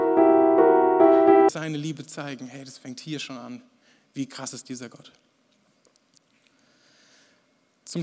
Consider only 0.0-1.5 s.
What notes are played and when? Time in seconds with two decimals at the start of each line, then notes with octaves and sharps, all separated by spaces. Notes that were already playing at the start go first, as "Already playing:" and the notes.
Already playing: E4 F#4 A#4
0.17 E4 G4
0.58 F#4 A#4
1.00 E4 G4
1.27 E4 G4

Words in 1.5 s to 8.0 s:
seine Liebe zeigen. Hey, das fängt hier schon an. Wie krass ist dieser Gott? Zum